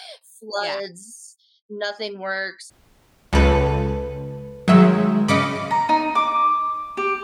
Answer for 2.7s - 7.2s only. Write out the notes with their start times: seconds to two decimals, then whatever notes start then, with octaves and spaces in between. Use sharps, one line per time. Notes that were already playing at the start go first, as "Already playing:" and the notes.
3.33 C#2 A4 B4
4.68 D#3 F#3 G#3 E5
5.28 C#3 C#4 D#5 B5 D6
5.71 A#5
5.89 D#4
6.15 D6
6.97 G4